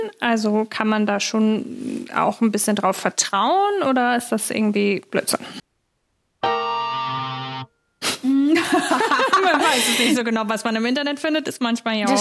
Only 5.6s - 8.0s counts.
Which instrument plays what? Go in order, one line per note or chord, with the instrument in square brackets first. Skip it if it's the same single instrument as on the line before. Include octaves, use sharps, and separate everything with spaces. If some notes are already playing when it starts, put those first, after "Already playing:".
[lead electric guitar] C3 A#5 [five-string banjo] A3 G5 [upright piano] A#4 [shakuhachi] D6